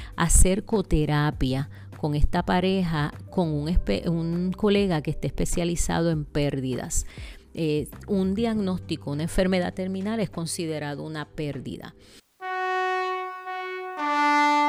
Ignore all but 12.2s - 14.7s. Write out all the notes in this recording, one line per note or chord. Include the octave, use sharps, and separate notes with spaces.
F#4
F#4
D4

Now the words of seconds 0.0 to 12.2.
hacer coterapia con esta pareja, con un, un colega que esté especializado en pérdidas. Eh, un diagnóstico, una enfermedad terminal es considerado una pérdida